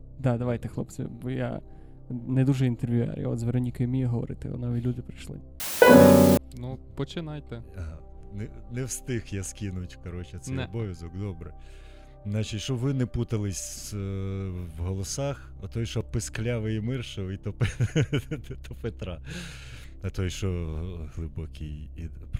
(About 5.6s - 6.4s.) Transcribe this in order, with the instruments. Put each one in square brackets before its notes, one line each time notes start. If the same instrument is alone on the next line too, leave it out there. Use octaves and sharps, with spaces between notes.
[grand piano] B4
F#2 D3 G3 B3 C#5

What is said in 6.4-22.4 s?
Ну, починайте. Ага. Не, не встиг я скинуть, коротше, цей Не. обов'язок, добре. Значить, щоб ви не путались е, в голосах, а той, що писклявий і миршовий, то, то Петра. А той, що глибокий і